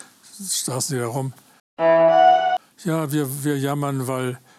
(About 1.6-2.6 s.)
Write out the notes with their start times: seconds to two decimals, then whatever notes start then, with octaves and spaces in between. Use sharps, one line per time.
1.79 E3
2.11 F#5